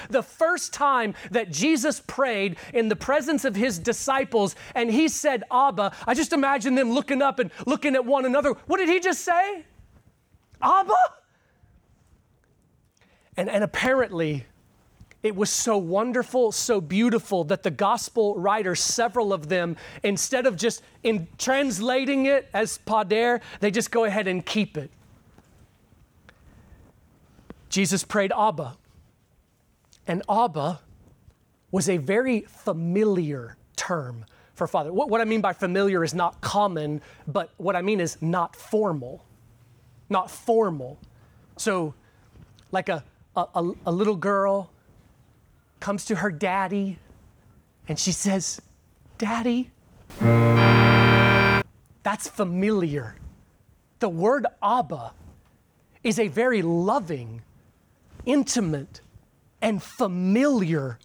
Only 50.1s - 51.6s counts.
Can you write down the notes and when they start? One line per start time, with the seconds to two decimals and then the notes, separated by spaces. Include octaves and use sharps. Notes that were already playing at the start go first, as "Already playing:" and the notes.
50.20 A#2 D3
50.55 D#2 G3 G5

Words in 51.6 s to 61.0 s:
that's familiar. The word Abba is a very loving, intimate, and familiar